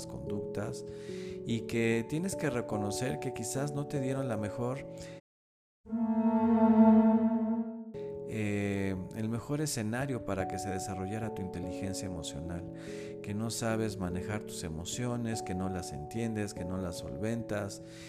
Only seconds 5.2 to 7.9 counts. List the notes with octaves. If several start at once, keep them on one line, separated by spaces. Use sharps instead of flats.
A3 A#3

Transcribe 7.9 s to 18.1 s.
eh, el mejor escenario para que se desarrollara tu inteligencia emocional, que no sabes manejar tus emociones, que no las entiendes, que no las solventas,